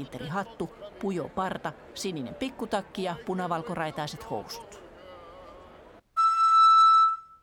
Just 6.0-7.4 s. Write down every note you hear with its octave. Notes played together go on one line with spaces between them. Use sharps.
E6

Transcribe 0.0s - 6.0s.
hattu, pujo parta, sininen pikkutakki ja punavalkoraitaiset housut.